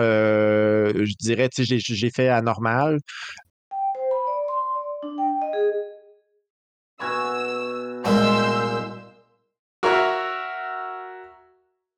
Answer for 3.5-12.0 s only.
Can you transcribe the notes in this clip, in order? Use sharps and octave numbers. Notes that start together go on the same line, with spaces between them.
G5
C5
B5
D5
C6
D5
D4
G5
D#5
G#4
B2 G#5 C#6 E6
C2 A#2 G#3 C6 E6 G6
F#4 A#4 C#5 E5 A#5 C#6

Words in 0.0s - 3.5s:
je dirais, tu sais, j'ai j'ai fait anormal.